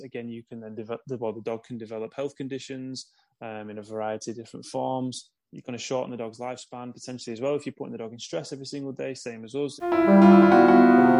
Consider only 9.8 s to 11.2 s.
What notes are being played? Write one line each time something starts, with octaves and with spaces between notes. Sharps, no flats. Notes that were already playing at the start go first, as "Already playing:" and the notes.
Already playing: F4
E4
G3
F4
E4
F4
B3 F#4
F#4
C3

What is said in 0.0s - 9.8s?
Again, you can then develop, well, the dog can develop health conditions um, in a variety of different forms. You're going to shorten the dog's lifespan potentially as well if you're putting the dog in stress every single day, same as us.